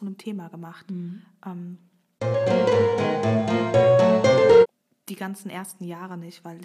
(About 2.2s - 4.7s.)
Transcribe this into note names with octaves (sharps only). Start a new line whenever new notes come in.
A#2 C5
C#5
F#3 A#3 C5
B4
G#2 A#4
D#3 G#3 B3
A2
F3 A#3
B2 C#5
F#3 A3
C3 C5
A4
F#3 A#4